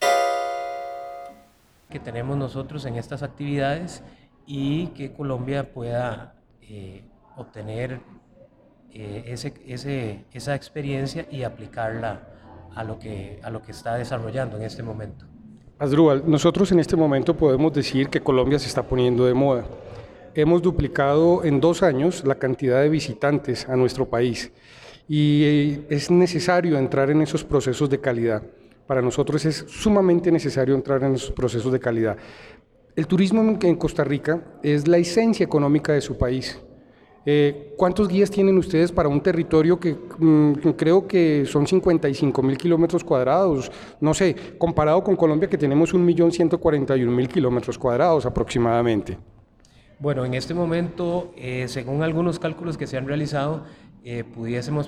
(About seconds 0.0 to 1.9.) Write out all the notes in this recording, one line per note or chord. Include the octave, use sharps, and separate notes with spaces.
F4 G4 G#4 B4 C#5 D#5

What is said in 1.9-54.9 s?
que tenemos nosotros en estas actividades y que Colombia pueda obtener ese, ese, esa experiencia y aplicarla a lo, que, a lo que está desarrollando en este momento. Asdrúbal, nosotros en este momento podemos decir que Colombia se está poniendo de moda. Hemos duplicado en dos años la cantidad de visitantes a nuestro país y eh, es necesario entrar en esos procesos de calidad. Para nosotros es sumamente necesario entrar en esos procesos de calidad. El turismo en Costa Rica es la esencia económica de su país. Eh, ¿Cuántos guías tienen ustedes para un territorio que mm, creo que son 55 mil kilómetros cuadrados? No sé, comparado con Colombia que tenemos 1.141.000 kilómetros cuadrados aproximadamente. Bueno, en este momento, eh, según algunos cálculos que se han realizado, eh, pudiésemos